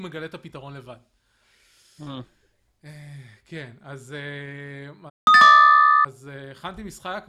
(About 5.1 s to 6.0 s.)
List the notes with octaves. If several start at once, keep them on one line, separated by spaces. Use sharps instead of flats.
D#6
A6
D6